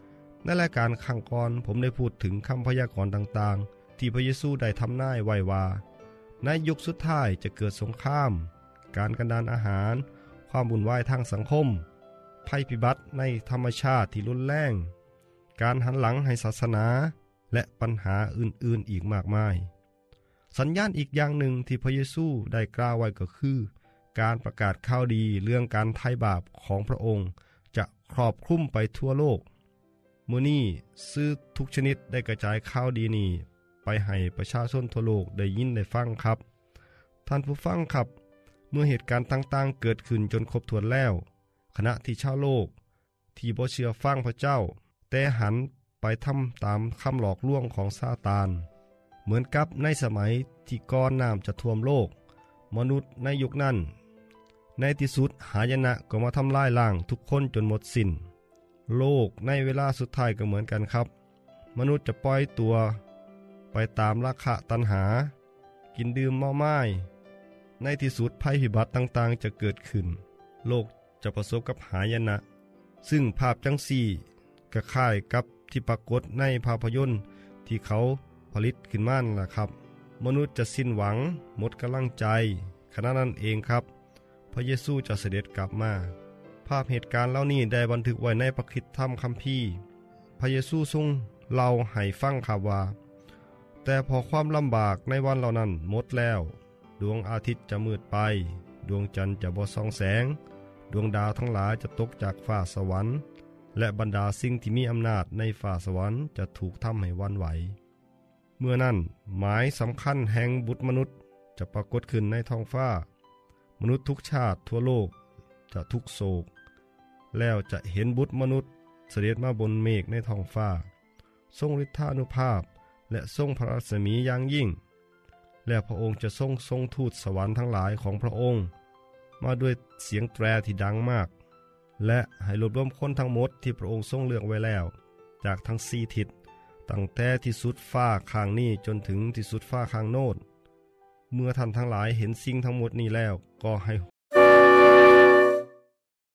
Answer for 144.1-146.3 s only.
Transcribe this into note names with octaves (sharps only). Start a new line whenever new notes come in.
B2 C#4 F#4 D5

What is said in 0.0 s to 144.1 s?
ในรายการข้างก่อนผมได้พูดถึงคำพยากรณ์ต่างๆ ที่พระเยซูได้ทำนายไว้ว่าในยุคสุดท้ายจะเกิดสงครามการกันดานอาหารความบุ่นวายทางสังคมภัยพิบัติในธรรมชาติที่รุนแรงการหันหลังให้ศาสนาและปัญหาอื่นๆอีกมากมายสัญญาณอีกอย่างหนึ่งที่พระเยซูได้กล่าวไว้ก็คือการประกาศข่าวดีเรื่องการไถ่บาปของพระองค์จะครอบคลุมไปทั่วโลกมือนี้ซื้อทุกชนิดได้กระจายข่าวดีนี้ไปให้ประชาชนทั่วโลกได้ยินได้ฟังครับท่านผู้ฟังครับเมื่อเหตุการณ์ต่างๆ เกิดขึ้นจนครบถ้วนแล้วขณะที่ชาวโลกที่บ่เชื่อฟังพระเจ้าแต่หันไปทำตามคำหลอกลวงของซาตานเหมือนกับในสมัยที่ก้อนน้ำจะท่วมโลกมนุษย์ในยุคนั้นในที่สุดหายนะก็มาทำลายล้างทุกคนจนหมดสิน้นโลกในเวลาสุดท้ายก็เหมือนกันครับมนุษย์จะปล่อยตัวไปตามราคะตัณหากินดื่มเมาไม้ในที่สุดภัยพิบัติต่างๆ จะเกิดขึ้นโลกจะประสบกับหายนะซึ่งภาพจังสี่ก็คล้ายกับที่ปรากฏในภาพยนตร์ที่เขาผลิตขึ้นมานั่นล่ะครับมนุษย์จะสิ้นหวังหมดกำลังใจขณะนั้นเองครับพระเยซูจะเสด็จกลับมาภาพเหตุการณ์เหล่านี้ได้บันทึกไว้ในพระคิดธรรมคัมภีร์พระเยซูทรงเล่าให้ฟังครับว่าแต่พอความลำบากในวันเหล่านั้นหมดแล้วดวงอาทิตย์จะมืดไปดวงจันทร์จะบ่ส่องแสงดวงดาวทั้งหลายจะตกจากฟ้าสวรรค์และบรรดาสิ่งที่มีอำนาจในฟ้าสวรรค์จะถูกทำให้วันไหวเมื่อนั้นหมายสำคัญแห่งบุตรมนุษย์จะปรากฏขึ้นในท้องฟ้ามนุษย์ทุกชาติทั่วโลกจะทุกโศกแล้วจะเห็นบุตรมนุษย์เสด็จมาบนเมฆในท้องฟ้าทรงฤทธานุภาพและทรงพระรัศมีอย่างยิ่งและพระองค์จะทรงทรงทูตสวรรค์ทั้งหลายของพระองค์มาด้วยเสียงแตรที่ดังมากและให้รวบรวมคนทั้งหมดที่พระองค์ทรงเลือกไว้แล้วจากทั้งสี่ทิศตั้งแต่ที่สุดฟ้าข้างนี้จนถึงที่สุดฟ้าข้างโน้นเมื่อท่านทั้งหลายเห็นสิ่งทั้งหมดนี้แล้ว ก็ให้